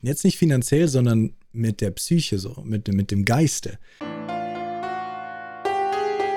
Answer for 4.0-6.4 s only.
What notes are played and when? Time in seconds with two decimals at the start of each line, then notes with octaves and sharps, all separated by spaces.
4.01 A2 E3 D4
4.29 F4
4.55 F4
4.83 F#4
5.65 G4
5.92 G#4
6.20 G4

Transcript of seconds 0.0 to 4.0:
Jetzt nicht finanziell, sondern mit der Psyche so, mit, mit dem Geiste.